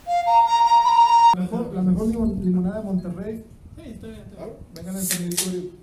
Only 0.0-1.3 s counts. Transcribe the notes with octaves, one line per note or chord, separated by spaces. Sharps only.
F5
A#5
A#5
A#5
B5
A#5